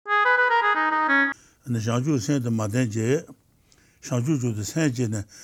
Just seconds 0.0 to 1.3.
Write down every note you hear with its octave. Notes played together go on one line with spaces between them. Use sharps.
G#4
B4
B4
A#4
G#4
D#4
D#4
C#4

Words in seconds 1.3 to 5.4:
근데 샤주 센데 마덴제 샤주 주도 세제네